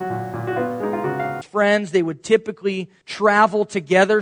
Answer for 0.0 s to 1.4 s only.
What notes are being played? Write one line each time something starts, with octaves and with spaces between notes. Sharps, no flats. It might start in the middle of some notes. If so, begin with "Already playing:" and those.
Already playing: F#3 F#4
A#2
A#2
F#4
B3 F4
G#3 D#4
F4
C#3 F#4
F5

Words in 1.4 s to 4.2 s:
friends. They would typically travel together.